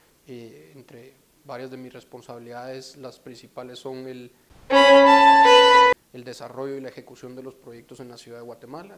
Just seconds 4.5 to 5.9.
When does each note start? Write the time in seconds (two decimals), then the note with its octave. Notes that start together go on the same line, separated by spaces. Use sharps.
4.70 C#4 B5
5.07 A5
5.45 B4 B5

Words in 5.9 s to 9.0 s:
desarrollo y la ejecución de los proyectos en la ciudad de Guatemala.